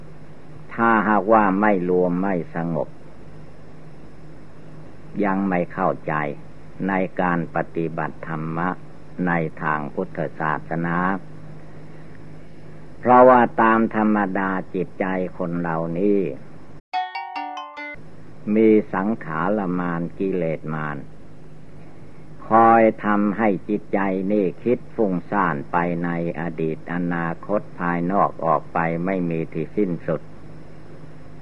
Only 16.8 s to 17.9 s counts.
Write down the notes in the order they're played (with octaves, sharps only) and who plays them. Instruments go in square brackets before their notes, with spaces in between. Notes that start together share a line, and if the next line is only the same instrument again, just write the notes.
[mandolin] F#4 [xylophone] F#5 A5
[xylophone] G5 A#5
[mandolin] D4 [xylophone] G5 A#5
[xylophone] A5 C6
[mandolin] D4